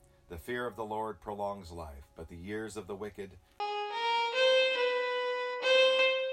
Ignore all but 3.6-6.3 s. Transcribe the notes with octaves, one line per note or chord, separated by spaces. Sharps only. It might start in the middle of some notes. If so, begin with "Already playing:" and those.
Already playing: G#4
A#4
C5
B4
C5